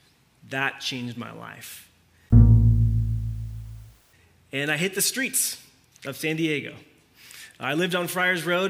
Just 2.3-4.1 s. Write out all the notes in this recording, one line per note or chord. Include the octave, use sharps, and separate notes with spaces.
A1 A#2